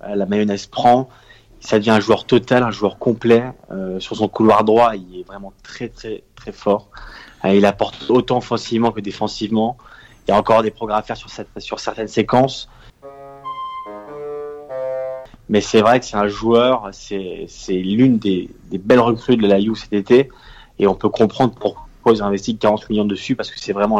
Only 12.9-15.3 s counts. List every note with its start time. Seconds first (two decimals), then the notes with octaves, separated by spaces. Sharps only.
13.03 C#3
13.45 C6
13.86 G#2
14.07 D3
14.69 C3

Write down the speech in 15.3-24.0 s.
Mais c'est vrai que c'est un joueur, c'est l'une des, des, belles recrues de la You cet été. Et on peut comprendre pourquoi ils ont investi 40 millions dessus parce que c'est vraiment